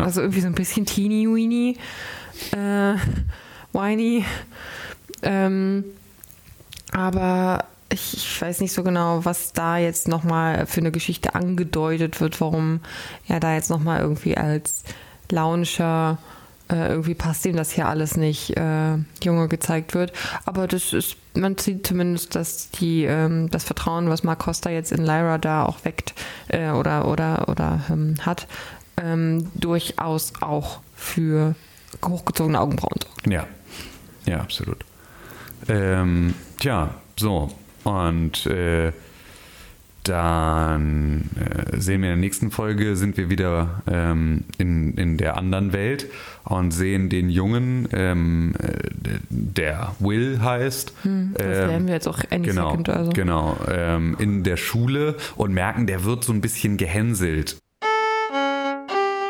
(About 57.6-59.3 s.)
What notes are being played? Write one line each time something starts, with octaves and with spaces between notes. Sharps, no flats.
A4
C#4
G4